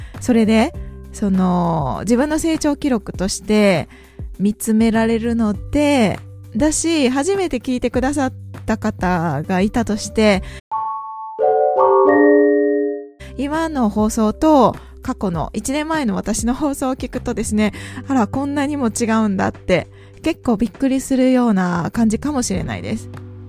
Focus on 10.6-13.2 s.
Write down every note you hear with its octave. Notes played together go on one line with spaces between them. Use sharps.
A5 C#6
A4 C5 D5 F#5
G4 C5 A5 A#5 C#6 D6
D4 G#4 D5 F5 A#6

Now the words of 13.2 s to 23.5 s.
今の放送と過去の1年前の私の放送を聞くとですね、あら、こんなにも違うんだって結構びっくりするような感じかもしれないです。